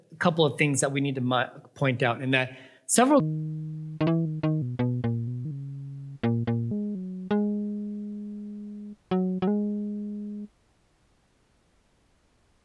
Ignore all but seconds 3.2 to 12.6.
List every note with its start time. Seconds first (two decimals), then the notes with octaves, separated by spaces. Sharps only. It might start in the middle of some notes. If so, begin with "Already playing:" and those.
Already playing: D#3
4.01 D#3
4.07 E3
4.25 D#3
4.43 D#3
4.62 B2
4.79 B2
5.04 A#2
5.27 B2
5.45 D#3
5.51 C#3
6.23 A#2
6.47 A#2
6.71 G#3
6.95 F#3
7.31 G#3
9.11 F#3
9.42 F#3
9.47 G#3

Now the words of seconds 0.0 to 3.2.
a couple of things that we need to point out in that several